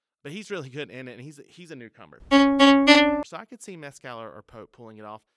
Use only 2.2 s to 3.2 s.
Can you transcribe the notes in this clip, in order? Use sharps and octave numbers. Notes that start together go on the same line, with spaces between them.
C#4
C#4
D4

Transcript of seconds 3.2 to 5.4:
So I could see Mescal or, or Pope pulling it off.